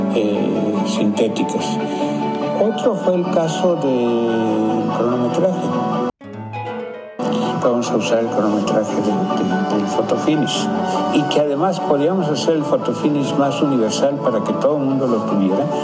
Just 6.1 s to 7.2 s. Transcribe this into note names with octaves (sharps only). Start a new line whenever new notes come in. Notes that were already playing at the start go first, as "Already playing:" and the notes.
G#2 C#4
A2
B4 F#5 G#5
A3 A#4 B4 F5
A4
C5 D#5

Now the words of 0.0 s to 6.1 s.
eh, sintéticas. Otro fue el caso del cronometraje.